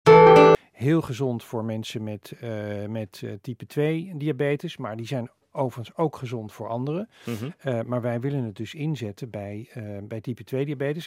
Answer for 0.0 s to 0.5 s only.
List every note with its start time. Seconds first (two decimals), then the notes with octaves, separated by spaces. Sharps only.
0.06 E3 A4
0.26 G4
0.36 D4